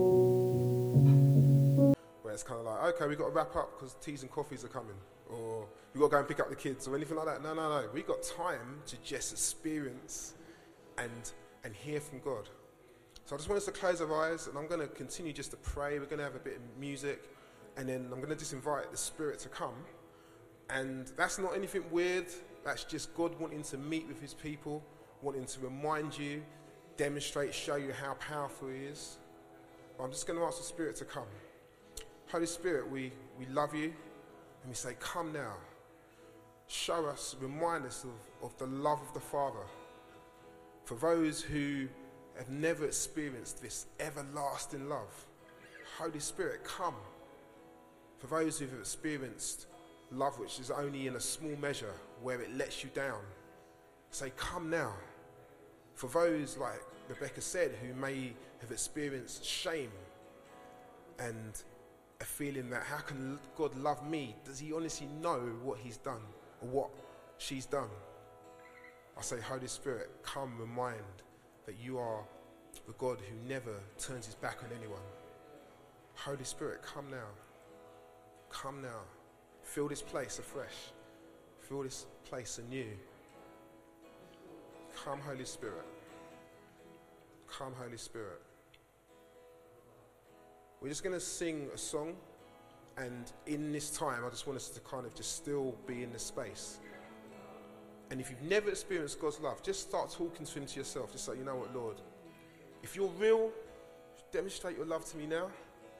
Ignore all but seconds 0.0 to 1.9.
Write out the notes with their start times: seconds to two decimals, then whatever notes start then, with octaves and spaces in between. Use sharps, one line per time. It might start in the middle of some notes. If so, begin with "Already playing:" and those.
Already playing: B2 F#3
0.10 B2
0.52 B2
0.94 C#3
1.35 C#3
1.77 C#4